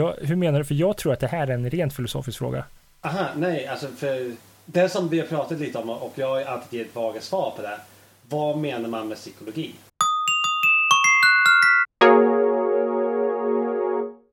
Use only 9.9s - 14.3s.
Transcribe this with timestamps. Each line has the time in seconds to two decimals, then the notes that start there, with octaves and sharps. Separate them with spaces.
10.01 D#6
10.28 F7
10.44 D#6
10.63 E7
10.91 C#6
11.04 C7
11.23 F#6
11.46 F6
11.63 B6
12.01 A#3 F#4 G#4 A#4 C#5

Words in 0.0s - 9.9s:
Jag, hur menar du? För jag tror att det här är en rent filosofisk fråga. Aha, nej, alltså för det som vi har pratat lite om och jag har alltid gett vaga svar på det. Vad menar man med psykologi?